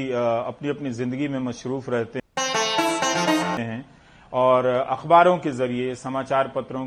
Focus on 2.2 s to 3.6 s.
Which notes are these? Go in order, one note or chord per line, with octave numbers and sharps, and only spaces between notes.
C4
A3
E4
C4
F3
D#4
F2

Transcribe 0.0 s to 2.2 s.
अपनी अपनी ज़िंदगी में मशरूफ रहते